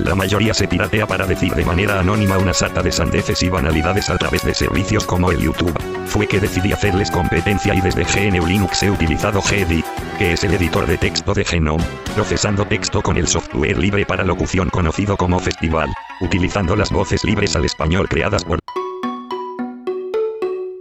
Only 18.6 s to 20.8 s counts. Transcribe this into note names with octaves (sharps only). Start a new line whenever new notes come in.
B5
F#4 C#6
B3 C#6
F#4 B5
B3
F#4
A4
F#4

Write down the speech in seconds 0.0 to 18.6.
la mayoría se piratea para decir de manera anónima una sarta de sandeces y banalidades a través de servicios como el YouTube, fue que decidí hacerles competencia y desde GNU Linux he utilizado GEDI, que es el editor de texto de Genome, procesando texto con el software libre para locución conocido como Festival, utilizando las voces libres al español creadas por